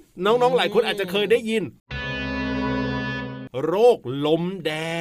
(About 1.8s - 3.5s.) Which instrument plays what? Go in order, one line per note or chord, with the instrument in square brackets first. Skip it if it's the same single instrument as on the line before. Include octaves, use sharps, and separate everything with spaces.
[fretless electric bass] C#2 [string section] C3 G#3 [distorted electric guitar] B3 [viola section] A4 B4 C#5